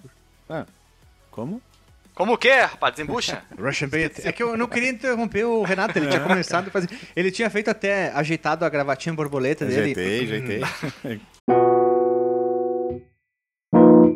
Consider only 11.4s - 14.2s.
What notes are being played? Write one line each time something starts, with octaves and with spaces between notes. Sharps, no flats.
B3 F4 F#4 B4 F#5
F3 A#3 D#4 F4 B4